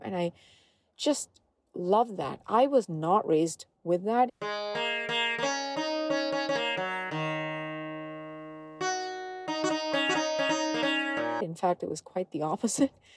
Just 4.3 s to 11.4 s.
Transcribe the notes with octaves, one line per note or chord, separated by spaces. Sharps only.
G#3
A#3
A#3
A#3
C#4
D#4
C#4
C#4
C#4
A#3
F#3
D#3
F#4
D#4
F#4
D#4
C#4
F#4
D#4
C#4
D#4
A#3
C#4
A#2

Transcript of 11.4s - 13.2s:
In fact, it was quite the opposite.